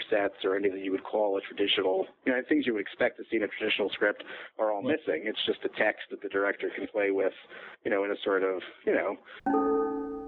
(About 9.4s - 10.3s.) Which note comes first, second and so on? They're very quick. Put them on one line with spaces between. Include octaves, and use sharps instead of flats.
C#4 D#4 A4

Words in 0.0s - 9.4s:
sets or anything you would call a traditional, you know, things you would expect to see in a traditional script are all Right. missing. It's just a text that the director can play with, you know, in a sort of, you know,